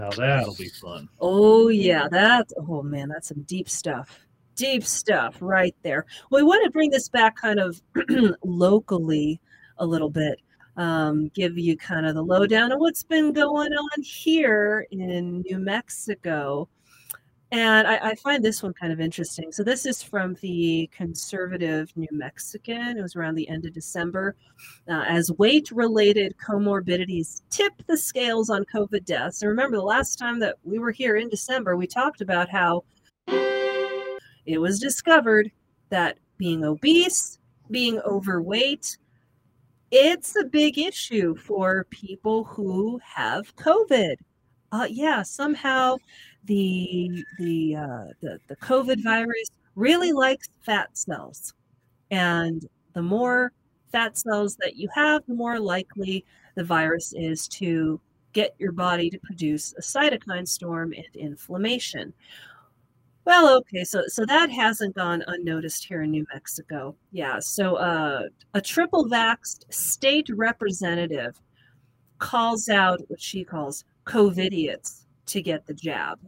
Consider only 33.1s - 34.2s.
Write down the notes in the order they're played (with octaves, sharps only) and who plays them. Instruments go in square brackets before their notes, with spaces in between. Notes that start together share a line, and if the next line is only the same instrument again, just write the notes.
[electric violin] G4 C5